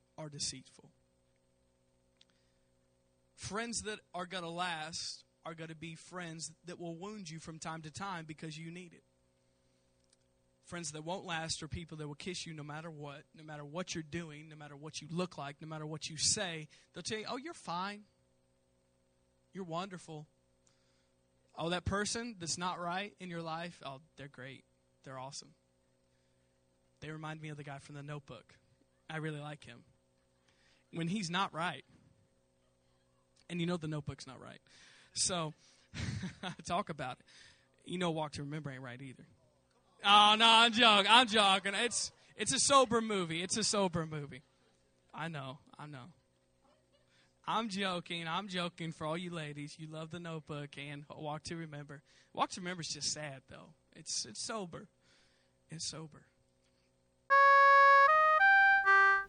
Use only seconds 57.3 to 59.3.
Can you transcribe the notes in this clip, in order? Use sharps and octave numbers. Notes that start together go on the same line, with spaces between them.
C#5
D#5
G5
G4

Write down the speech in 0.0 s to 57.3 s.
are deceitful. Friends that are going to last are going to be friends that will wound you from time to time because you need it. Friends that won't last are people that will kiss you no matter what, no matter what you're doing, no matter what you look like, no matter what you say. They'll tell you, oh, you're fine. You're wonderful. Oh, that person that's not right in your life, oh, they're great. They're awesome. They remind me of the guy from the notebook. I really like him. When he's not right, and you know the notebook's not right. So, talk about it. You know, Walk to Remember ain't right either. Oh no, I'm joking. I'm joking. It's it's a sober movie. It's a sober movie. I know. I know. I'm joking. I'm joking for all you ladies. You love the Notebook and Walk to Remember. Walk to Remember is just sad though. It's it's sober. It's sober.